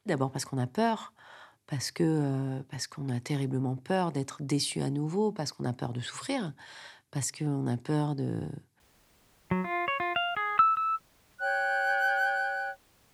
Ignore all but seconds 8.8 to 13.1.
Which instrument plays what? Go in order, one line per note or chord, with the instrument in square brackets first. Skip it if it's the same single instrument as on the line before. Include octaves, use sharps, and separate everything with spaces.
[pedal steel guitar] F#3
F4
C#5
F4
F5
G#4
E6
E6
[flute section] C#5 G5 F#6 G6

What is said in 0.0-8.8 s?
D'abord parce qu'on a peur, parce que parce qu'on a terriblement peur d'être déçu à nouveau, parce qu'on a peur de souffrir, parce qu'on a peur de